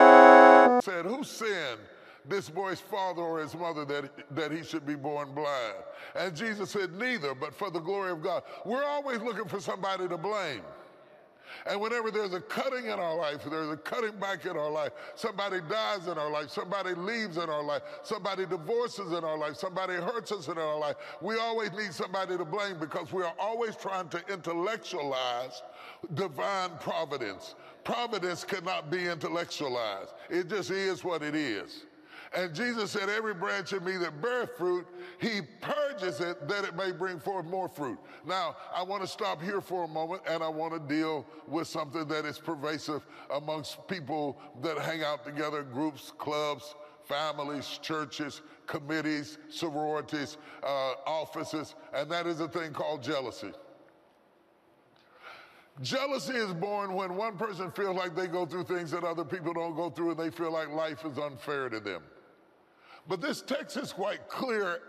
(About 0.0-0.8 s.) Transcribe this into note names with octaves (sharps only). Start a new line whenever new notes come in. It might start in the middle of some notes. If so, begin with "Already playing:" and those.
Already playing: C4 E4 G#4 C#5 F#5
B3